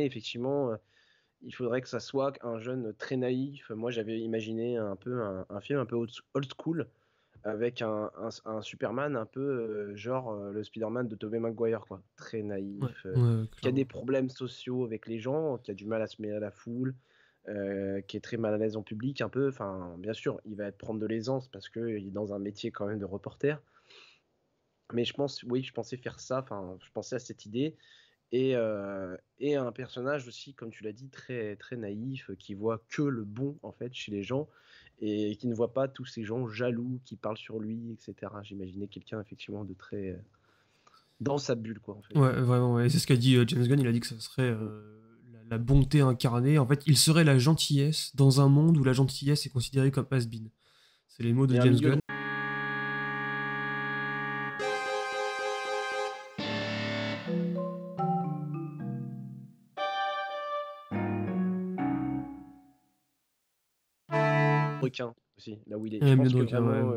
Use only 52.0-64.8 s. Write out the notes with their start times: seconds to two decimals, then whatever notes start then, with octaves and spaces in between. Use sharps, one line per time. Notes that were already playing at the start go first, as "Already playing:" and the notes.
52.09 C#3 G#3 D4 G#4 G#5 A#5
54.60 G#4 C5 G5
56.40 A2 D4
57.26 F3 G#3 F4 B4
57.55 C#5 C6
57.98 D#3 F3 F#4 G5 E6
58.21 D3 D4
58.54 E4
58.79 C3 G3 A#3
59.77 D5 G5
60.29 D5
60.91 G#2 G3 A#3 D4 D#4 F4
61.27 F#3 C#5
61.78 C2 C#4 D#4 F#5
64.11 D3 A3 E4